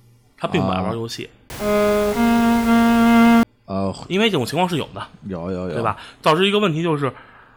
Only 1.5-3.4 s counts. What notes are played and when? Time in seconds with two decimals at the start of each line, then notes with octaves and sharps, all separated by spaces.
1.61 G#3
2.15 A#3
2.67 A#3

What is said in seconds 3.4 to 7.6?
呃因为这种情况是有的，有有有对？吧？导致一个问题就是，